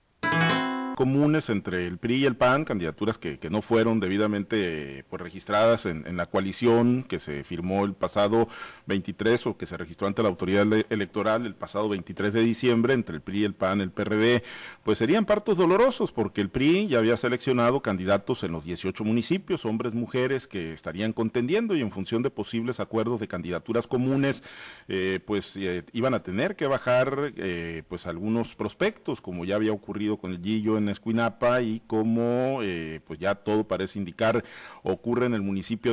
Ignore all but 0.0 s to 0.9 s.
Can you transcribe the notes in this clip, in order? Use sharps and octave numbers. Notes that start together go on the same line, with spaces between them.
E4
E3
F#4
C4